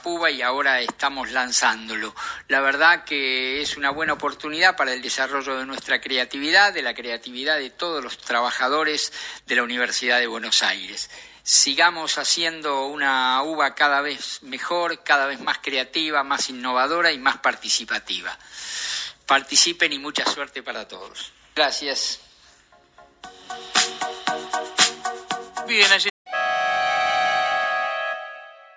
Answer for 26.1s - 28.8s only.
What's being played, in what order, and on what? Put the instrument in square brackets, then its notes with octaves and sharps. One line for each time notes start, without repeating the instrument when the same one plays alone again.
[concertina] C#5 D#5 E5 [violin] F#5 G5